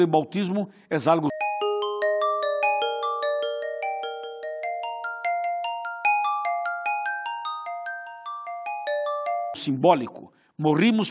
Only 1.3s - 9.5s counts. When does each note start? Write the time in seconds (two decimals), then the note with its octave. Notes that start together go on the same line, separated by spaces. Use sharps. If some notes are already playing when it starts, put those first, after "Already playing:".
Already playing: D#5
1.41 G#5
1.61 G#4
1.82 C6
2.02 D#5
2.22 D6
2.43 D5
2.63 G#5
2.82 A#4
3.03 D6
3.23 D5
3.43 A#4
3.62 D#5
3.83 G5
4.03 A#4
4.23 A#4
4.43 D#5
4.63 F5
4.83 A#5
5.04 F6
5.25 F5
5.44 F5
5.64 A#5
5.85 F6
6.05 G#5
6.24 D6
6.45 F5
6.66 F6
6.86 G#5
7.06 G6
7.26 A#5
7.45 D#6
7.66 F5
7.86 G6
8.07 A#5
8.26 D6
8.47 F5
8.66 G#5
8.87 D5
9.06 D6
9.26 F5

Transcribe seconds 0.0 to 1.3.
do bautismo, é algo